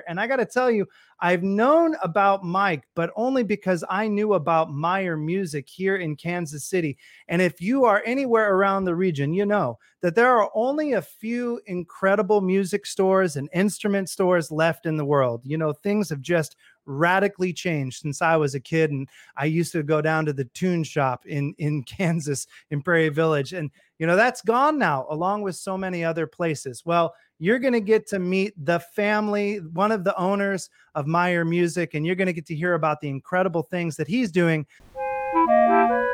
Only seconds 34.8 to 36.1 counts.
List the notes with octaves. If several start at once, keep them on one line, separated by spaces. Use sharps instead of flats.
C5 G#5
E4
A#3 D#5
E4 G4 A5
B4 C#5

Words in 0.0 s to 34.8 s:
And I got to tell you, I've known about Mike, but only because I knew about Meyer music here in Kansas City. And if you are anywhere around the region, you know that there are only a few incredible music stores and instrument stores left in the world. You know, things have just radically changed since I was a kid. And I used to go down to the tune shop in, in Kansas, in Prairie Village. And, you know, that's gone now, along with so many other places. Well, you're going to get to meet the family, one of the owners of Meyer Music, and you're going to get to hear about the incredible things that he's doing,